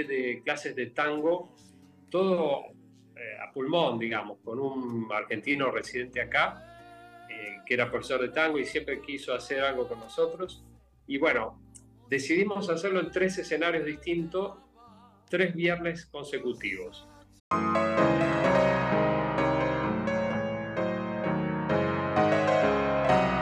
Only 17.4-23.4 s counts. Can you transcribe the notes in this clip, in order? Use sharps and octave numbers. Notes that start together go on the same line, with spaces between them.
F#2 E3 A3 C6 D#6
C#5 E5
D#2 C#3 E3 G#3 C5 D#5
E5
D#5
C2 C3 F#3 C#5
C5 D#5
C2 C3 D#3 G#3
C2 C3 D#3 C#5
C5
G#2 F#3 A3 C5
C#5
A2 E3 G#3 C#5
A2 F#3 A3 C5 D#5
D#2 D#3 F#3 A3 C#5
F#2 C#3 E3 G#3 C5 D#5
G#2 D#3 G#3 D#5 F#5
C#5 E5
C5 D#5
C#2 C#3 G#3
E5
C2 C3 F#3 D#5 F#5